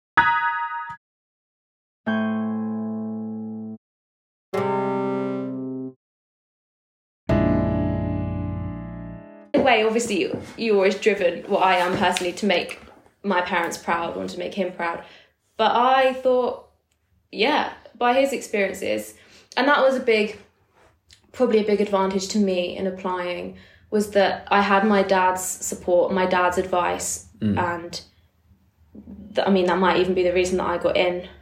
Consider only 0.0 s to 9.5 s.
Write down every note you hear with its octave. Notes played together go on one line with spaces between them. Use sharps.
A#5 D#6 F#6 G#6 B6
A2 C5 G#5 C#6 G6
C3 G3 G#3
A#1 F#2 C#3 G#3 C#4 D4 E4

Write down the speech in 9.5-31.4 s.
a way, obviously, you, you're always driven. What I am personally to make my parents proud, want to make him proud. But I thought, yeah, by his experiences, and that was a big, probably a big advantage to me in applying was that I had my dad's support, my dad's advice, and th- I mean that might even be the reason that I got in.